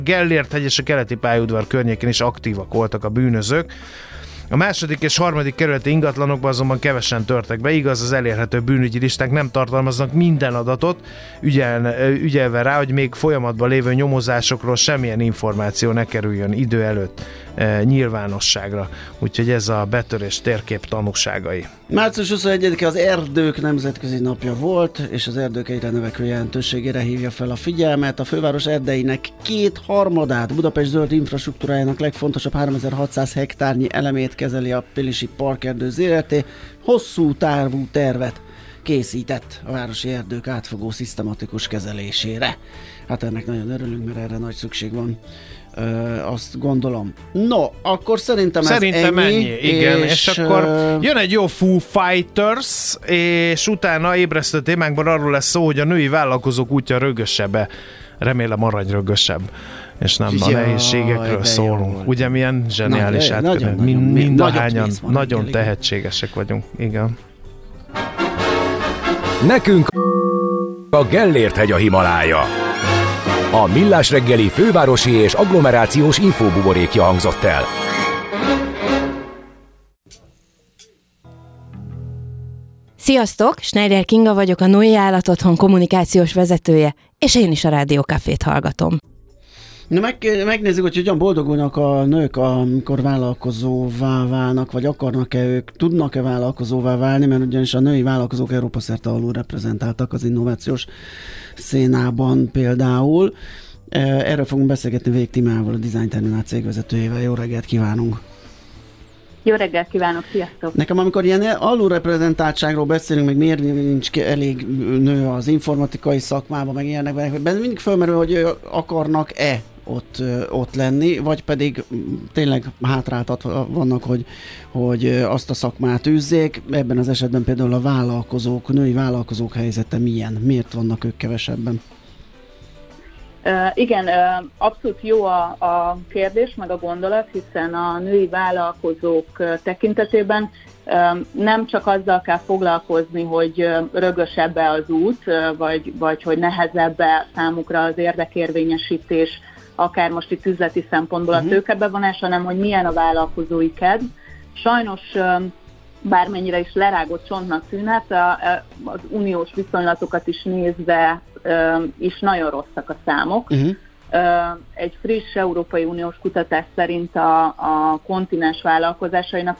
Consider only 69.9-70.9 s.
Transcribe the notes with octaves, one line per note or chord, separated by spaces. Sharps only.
F#3 G3 F4 B4 C#6 D6